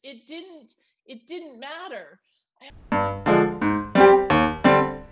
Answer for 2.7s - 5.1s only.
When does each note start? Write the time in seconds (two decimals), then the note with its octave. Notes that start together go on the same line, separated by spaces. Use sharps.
2.92 G2
3.26 D3 F3 G#3 D4
3.62 G#2
3.95 G3 C4 G4
4.30 D#2
4.64 D3 G3 C4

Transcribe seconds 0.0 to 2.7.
It didn't, it didn't matter. I